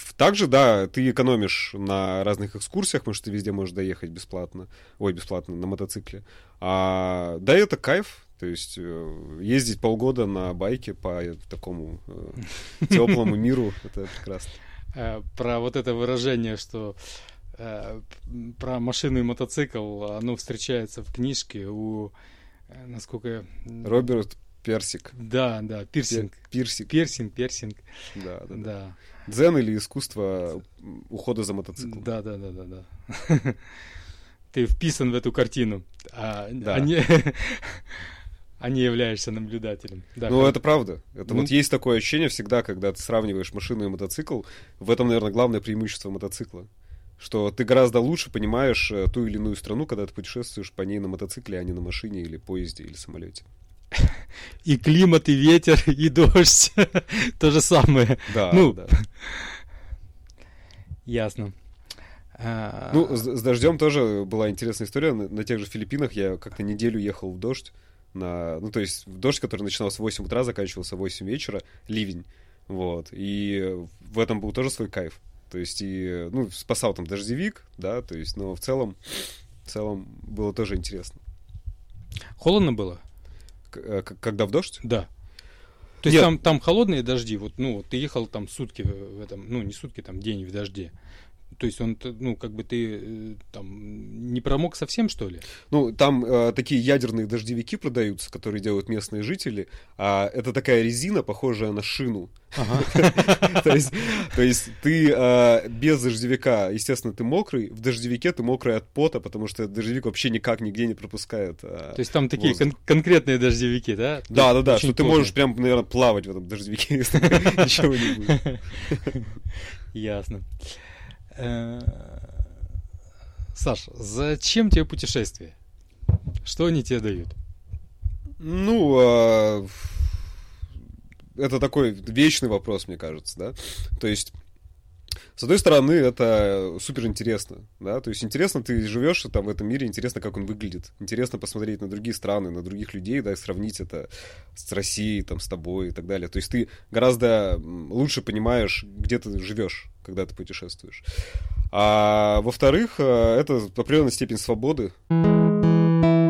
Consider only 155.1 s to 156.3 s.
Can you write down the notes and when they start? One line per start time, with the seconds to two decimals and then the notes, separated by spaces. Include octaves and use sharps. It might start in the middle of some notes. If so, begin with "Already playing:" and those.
Already playing: E3
155.24 G#3
155.63 E3
156.03 E4